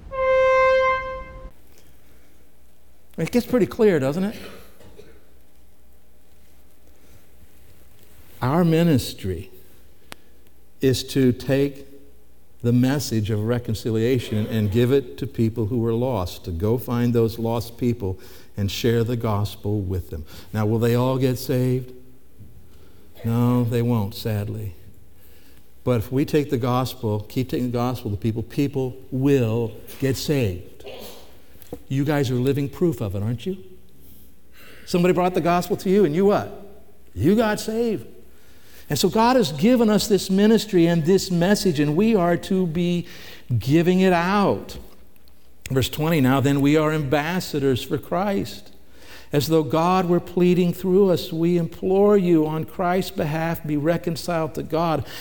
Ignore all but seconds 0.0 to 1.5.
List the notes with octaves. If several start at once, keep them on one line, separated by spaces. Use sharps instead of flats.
C5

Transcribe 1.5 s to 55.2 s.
It gets pretty clear, doesn't it? Our ministry is to take the message of reconciliation and give it to people who are lost, to go find those lost people and share the gospel with them. Now, will they all get saved? No, they won't, sadly. But if we take the gospel, keep taking the gospel to people, people will get saved. You guys are living proof of it, aren't you? Somebody brought the gospel to you, and you what? You got saved. And so God has given us this ministry and this message, and we are to be giving it out. Verse 20 now, then we are ambassadors for Christ as though God were pleading through us. We implore you on Christ's behalf, be reconciled to God.